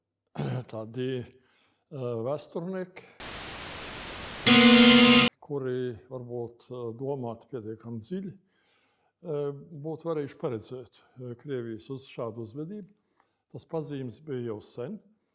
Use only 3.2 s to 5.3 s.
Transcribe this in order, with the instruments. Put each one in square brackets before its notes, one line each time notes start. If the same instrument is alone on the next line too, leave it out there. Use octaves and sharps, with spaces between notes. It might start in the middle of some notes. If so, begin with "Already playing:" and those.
[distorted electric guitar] G#3 F4 [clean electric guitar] A#3 B3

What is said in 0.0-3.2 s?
tādi vēsturnieki,